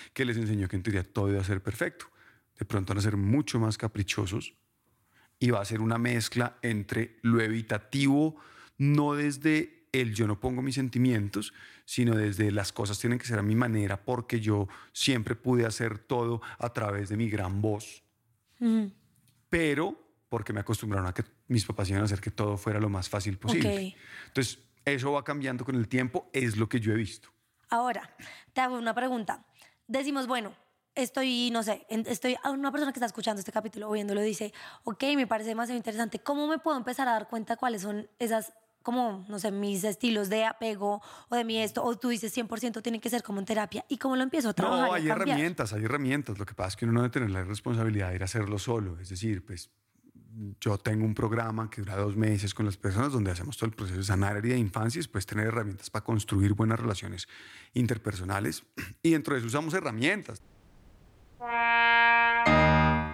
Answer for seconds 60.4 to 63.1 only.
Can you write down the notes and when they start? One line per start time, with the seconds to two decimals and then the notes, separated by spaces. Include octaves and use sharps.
61.41 A#3
62.46 D#2 D#5 C7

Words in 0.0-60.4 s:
que les enseñó que en teoría todo iba a ser perfecto. De pronto van a ser mucho más caprichosos y va a ser una mezcla entre lo evitativo, no desde el yo no pongo mis sentimientos, sino desde las cosas tienen que ser a mi manera porque yo siempre pude hacer todo a través de mi gran voz. Pero porque me acostumbraron a que mis papás iban a hacer que todo fuera lo más fácil posible. Ok. Entonces, eso va cambiando con el tiempo, es lo que yo he visto. Ahora, te hago una pregunta. Decimos, bueno, estoy, no sé, estoy a una persona que está escuchando este capítulo o viéndolo dice, ok, me parece demasiado interesante. ¿Cómo me puedo empezar a dar cuenta cuáles son esas, como, no sé, mis estilos de apego o de mi esto? O tú dices 100% tiene que ser como en terapia. ¿Y cómo lo empiezo a trabajar? No, hay herramientas, hay herramientas. Lo que pasa es que uno no debe tener la responsabilidad de ir a hacerlo solo. Es decir, pues yo tengo un programa que dura dos meses con las personas donde hacemos todo el proceso de sanar herida de infancia y después tener herramientas para construir buenas relaciones interpersonales. Y dentro de eso usamos herramientas.